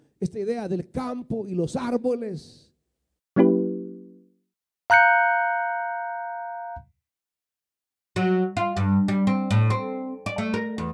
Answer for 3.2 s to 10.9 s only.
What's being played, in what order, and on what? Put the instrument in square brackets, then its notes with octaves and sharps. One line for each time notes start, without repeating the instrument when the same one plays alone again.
[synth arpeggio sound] F#3 A#3 C#4 E4 G4 B4
[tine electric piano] F5 A#5 F#6 G6 C#7
[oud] F#3
F4
G2
G3
C4
A2
C4
D5
A3
A#4
E2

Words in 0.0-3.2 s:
Esta idea del campo y los árboles,